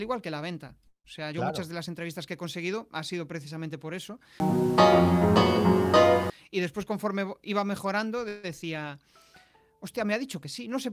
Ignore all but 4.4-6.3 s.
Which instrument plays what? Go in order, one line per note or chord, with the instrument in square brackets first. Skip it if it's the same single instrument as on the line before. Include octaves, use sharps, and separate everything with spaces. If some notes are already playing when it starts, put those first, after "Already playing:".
Already playing: [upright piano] D#3 F#3
B2
[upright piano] F#2 [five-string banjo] A#3 C#4 F4 G#4 D#5
[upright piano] F2
F#2
G#2
[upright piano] A#2 [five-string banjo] F#3 B3 F#4 B4
[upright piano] G#2
F#2
[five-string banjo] B3 F4 B4 D#5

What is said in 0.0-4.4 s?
igual que la venta. O sea, yo muchas de las entrevistas que he conseguido ha sido precisamente por eso.